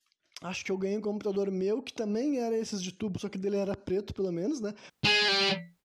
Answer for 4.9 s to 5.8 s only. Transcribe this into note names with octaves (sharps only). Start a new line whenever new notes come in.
G#3
G3